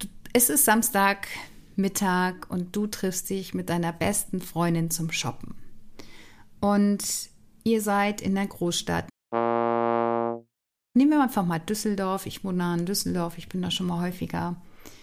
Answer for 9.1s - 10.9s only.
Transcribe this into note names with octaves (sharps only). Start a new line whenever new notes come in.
A#2